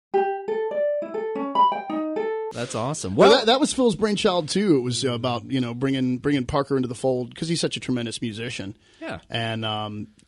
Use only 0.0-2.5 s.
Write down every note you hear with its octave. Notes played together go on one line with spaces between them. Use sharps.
G4
A4
D5
E4
A4
C#4
B5
G5
D#4
A4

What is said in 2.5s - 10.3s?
That's awesome. Well, Well, that, that was Phil's brainchild too. It was about you know bringing bringing Parker into the fold because he's such a tremendous musician. Yeah. and um,